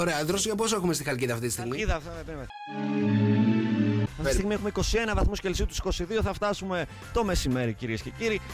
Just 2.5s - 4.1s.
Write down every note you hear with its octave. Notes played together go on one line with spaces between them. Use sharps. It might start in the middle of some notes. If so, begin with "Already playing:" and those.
Already playing: G#5
C#3 G#3 D4
A2 G#3 C#4 A5
B2 A3 E4
A2 G#3 D4 A5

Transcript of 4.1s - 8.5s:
Αυτή τη στιγμή έχουμε 21 βαθμούς Κελσίου, τους 22 θα φτάσουμε το μεσημέρι, κυρίες και κύριοι.